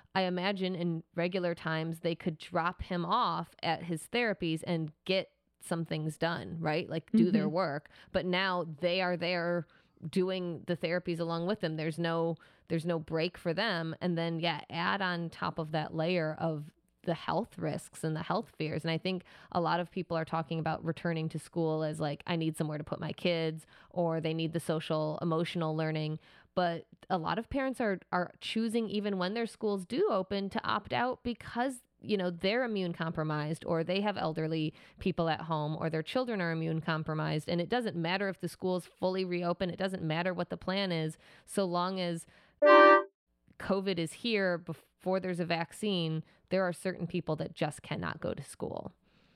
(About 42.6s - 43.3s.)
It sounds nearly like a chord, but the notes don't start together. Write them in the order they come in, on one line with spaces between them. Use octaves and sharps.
D4 G4 F4 D#4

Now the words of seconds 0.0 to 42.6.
I imagine in regular times they could drop him off at his therapies and get some things done, right? Like do mm-hmm. their work. But now they are there doing the therapies along with them. There's no there's no break for them. And then yeah, add on top of that layer of the health risks and the health fears. And I think a lot of people are talking about returning to school as like, I need somewhere to put my kids, or they need the social emotional learning. But a lot of parents are are choosing even when their schools do open to opt out because you know they're immune compromised or they have elderly people at home or their children are immune compromised and it doesn't matter if the schools fully reopen it doesn't matter what the plan is so long as